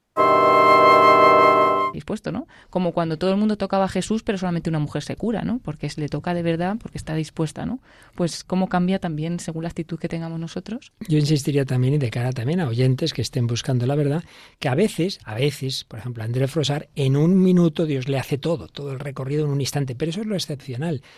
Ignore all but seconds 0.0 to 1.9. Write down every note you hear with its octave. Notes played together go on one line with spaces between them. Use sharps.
G2 B2 D#3 E5 C6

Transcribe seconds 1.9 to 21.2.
dispuesto, ¿no? Como cuando todo el mundo tocaba a Jesús, pero solamente una mujer se cura, ¿no? Porque le toca de verdad, porque está dispuesta, ¿no? Pues cómo cambia también según la actitud que tengamos nosotros. Yo insistiría también y de cara también a oyentes que estén buscando la verdad, que a veces, a veces, por ejemplo, André Frosar, en un minuto Dios le hace todo, todo el recorrido en un instante, pero eso es lo excepcional.